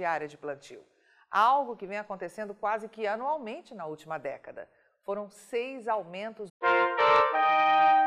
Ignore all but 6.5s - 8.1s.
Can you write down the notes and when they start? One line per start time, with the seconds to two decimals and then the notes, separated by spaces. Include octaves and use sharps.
6.62 F4 A#4 C5 F5
6.97 A4 A#4 C5 D5
7.33 D#4 D#5 G5